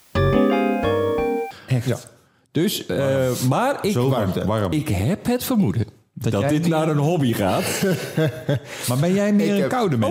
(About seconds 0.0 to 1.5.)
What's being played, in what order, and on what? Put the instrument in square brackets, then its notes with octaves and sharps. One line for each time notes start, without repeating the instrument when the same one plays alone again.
[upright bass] F#1 [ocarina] G4 [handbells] C#5 D6 A6
[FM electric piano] G#3 B3 C#4 [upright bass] D#4 [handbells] G#4
[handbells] C5 F5 G#5
[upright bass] G2 [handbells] D#4 D5 C#6 [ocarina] A#4
[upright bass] C4 [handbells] G5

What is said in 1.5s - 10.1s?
Echt. Ja. Dus, eh, maar ik, Zo warm. ik heb het vermoeden dat, dit naar een hobby gaat. Maar ben jij meer Ik een heb- koude mens?